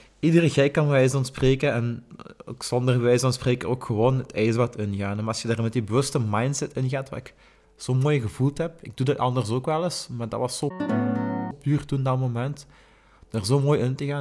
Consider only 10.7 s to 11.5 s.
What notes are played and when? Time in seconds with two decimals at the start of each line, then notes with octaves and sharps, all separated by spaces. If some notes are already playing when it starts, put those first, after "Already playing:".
Already playing: F#3
10.80 D4
10.89 A2 B3 C#4
11.15 F#3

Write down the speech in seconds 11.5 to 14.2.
puur toen dat moment, er zo mooi in te gaan.